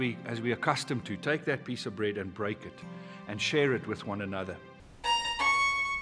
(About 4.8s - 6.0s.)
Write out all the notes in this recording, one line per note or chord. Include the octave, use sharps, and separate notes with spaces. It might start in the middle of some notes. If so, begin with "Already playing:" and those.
A#5
C#6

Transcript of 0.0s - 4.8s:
we as we accustomed to, take that piece of bread and break it and share it with one another.